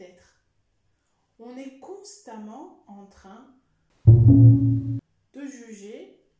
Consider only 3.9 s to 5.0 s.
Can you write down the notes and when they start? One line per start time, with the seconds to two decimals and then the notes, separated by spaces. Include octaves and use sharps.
4.07 A#2
4.28 C#4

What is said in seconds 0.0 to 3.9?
d'être. On est constamment en train